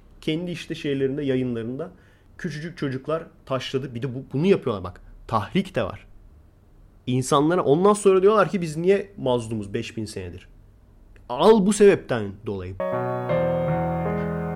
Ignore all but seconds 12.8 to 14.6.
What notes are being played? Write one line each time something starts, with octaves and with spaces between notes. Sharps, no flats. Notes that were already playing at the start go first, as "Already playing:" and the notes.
Already playing: F#3 C#5 D#5
B2
E2 C5 D5
E2
G#3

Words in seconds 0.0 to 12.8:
Kendi işte şeylerinde yayınlarında küçücük çocuklar taşladı. Bir de bu, bunu yapıyorlar bak. Tahrik de var. İnsanlara ondan sonra diyorlar ki biz niye mazlumuz 5000 senedir? Al bu sebepten dolayı.